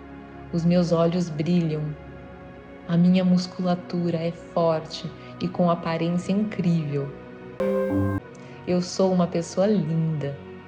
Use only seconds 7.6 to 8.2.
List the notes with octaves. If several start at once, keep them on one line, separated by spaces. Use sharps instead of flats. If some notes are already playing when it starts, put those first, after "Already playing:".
Already playing: G3 C5
G2